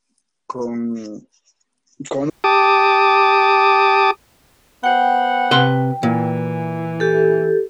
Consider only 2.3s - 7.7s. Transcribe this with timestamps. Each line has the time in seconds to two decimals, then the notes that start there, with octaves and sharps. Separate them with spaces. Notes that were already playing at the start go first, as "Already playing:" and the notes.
2.44 G4 A5 D6 D#6
4.84 B3 C5 F#5 G5
5.51 C3 B4 C6
6.03 A#2 E3
7.00 G4 A4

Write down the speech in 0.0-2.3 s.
Con, con